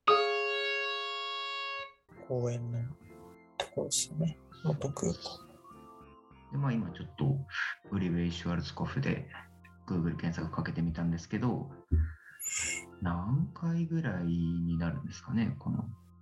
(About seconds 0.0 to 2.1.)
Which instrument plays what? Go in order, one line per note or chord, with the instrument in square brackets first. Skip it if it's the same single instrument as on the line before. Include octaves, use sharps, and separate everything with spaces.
[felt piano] G#4 F5 [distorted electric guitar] C#5 [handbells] D#6